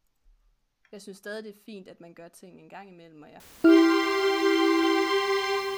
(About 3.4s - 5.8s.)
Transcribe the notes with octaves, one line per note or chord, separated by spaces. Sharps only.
E4 G4 C6 F6